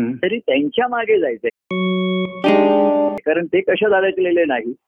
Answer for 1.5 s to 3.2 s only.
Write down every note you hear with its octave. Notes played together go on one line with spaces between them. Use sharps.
F#3 C#6
G#3 D4 D#4 G4 D5